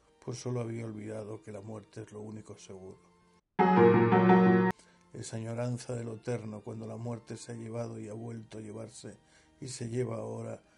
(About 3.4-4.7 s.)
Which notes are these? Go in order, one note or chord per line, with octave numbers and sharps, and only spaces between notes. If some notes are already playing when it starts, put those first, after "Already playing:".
F#3 G#4
A#2 A#4
A#2
F#3
F#3
A#2